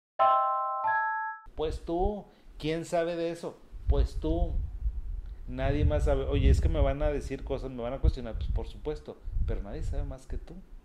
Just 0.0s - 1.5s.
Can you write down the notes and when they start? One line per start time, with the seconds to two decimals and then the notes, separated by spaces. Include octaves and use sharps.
0.19 D#5 E5 G5 C6 E6
0.84 A5 E6 G#6